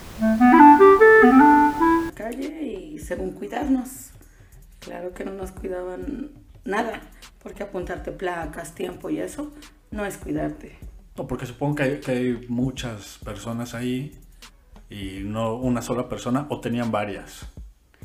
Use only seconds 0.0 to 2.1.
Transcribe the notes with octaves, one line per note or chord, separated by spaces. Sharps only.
A3
B3
E4
D4
G4
A4
B3
C4
D4
E4